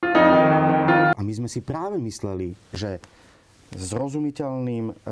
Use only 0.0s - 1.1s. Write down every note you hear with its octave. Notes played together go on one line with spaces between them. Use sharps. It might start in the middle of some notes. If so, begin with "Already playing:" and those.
F4
F2 D#4
D#3
F2
D#3
D#3 F4